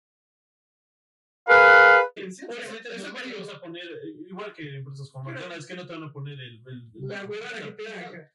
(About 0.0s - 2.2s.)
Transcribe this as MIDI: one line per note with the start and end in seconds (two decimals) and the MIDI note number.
1.49 2.02 68
1.49 2.02 70
1.49 2.02 71
1.49 1.99 77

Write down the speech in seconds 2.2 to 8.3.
atención. Obviamente Eso digo. vamos a poner, eh, igual que empresas como McDonald's, que no te van a poner el, el- La huevada que te haga.